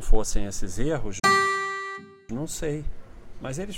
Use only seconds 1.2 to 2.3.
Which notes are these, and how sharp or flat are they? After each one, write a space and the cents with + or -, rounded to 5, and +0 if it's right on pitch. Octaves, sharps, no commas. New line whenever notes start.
G4 -5 G5 +0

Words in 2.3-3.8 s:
Não sei. Mas eles